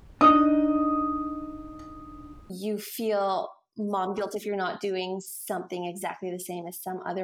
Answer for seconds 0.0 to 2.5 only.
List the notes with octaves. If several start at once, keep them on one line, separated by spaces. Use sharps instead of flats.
D4 D#4 D#5 D#6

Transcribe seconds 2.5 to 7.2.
you feel mom guilt if you're not doing something exactly the same as some other